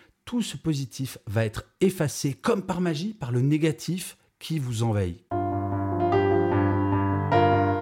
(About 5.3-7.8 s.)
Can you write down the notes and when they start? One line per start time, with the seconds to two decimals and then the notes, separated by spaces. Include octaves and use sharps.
5.31 G2 F4
5.52 G2
5.72 G2
5.92 F3
6.00 F4
6.12 G2 G4
6.31 F3
6.52 G2
6.72 G2
6.92 G2
7.12 D3
7.32 G2 F4 A#4
7.52 G2